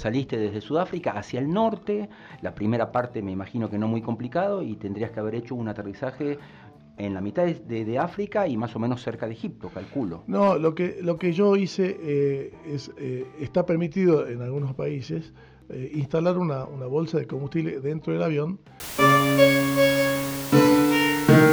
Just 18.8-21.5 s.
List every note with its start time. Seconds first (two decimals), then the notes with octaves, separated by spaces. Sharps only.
18.98 C#3 D5
19.38 C#5
19.76 C#5
20.52 D3 B4
20.91 A#4
21.28 D#3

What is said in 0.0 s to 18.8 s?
Saliste desde Sudáfrica hacia el norte, la primera parte me imagino que no muy complicado y tendrías que haber hecho un aterrizaje en la mitad de, África y más o menos cerca de Egipto, calculo. No, lo que, lo que yo hice eh, es, eh, está permitido en algunos países instalar una, una bolsa de combustible dentro del avión